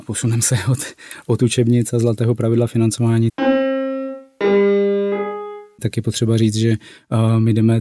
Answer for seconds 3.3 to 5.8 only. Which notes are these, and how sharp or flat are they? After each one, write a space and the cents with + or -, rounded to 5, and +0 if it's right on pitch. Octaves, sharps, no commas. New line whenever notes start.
C4 +35
G3 +40
G#4 -5